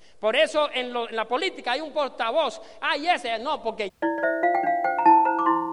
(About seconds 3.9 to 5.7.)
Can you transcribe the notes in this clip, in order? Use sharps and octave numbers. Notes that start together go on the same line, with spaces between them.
E4 D5
D5
C5 E5
F4 F5
G5
D4 F5
C5 G5
A#5
E4 A5
C5 A#5
D6
E4 C6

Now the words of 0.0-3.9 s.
Por eso en, la política hay un portavoz. Ah, ese, no, porque